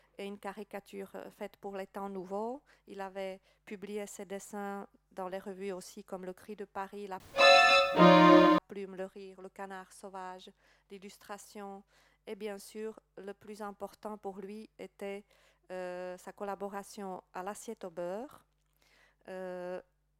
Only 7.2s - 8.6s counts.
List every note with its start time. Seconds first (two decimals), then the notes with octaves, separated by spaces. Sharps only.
7.36 C#5 F5 F#5 D#6 E6 A6
7.95 F3 D#4 F4 C#5 D5